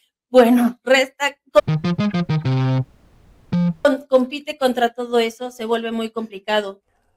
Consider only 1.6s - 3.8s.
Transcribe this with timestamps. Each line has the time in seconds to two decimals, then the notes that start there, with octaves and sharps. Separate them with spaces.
1.68 D#3
1.85 F3
2.00 G#3
2.14 F3
2.30 D#3
2.45 C3
3.53 F3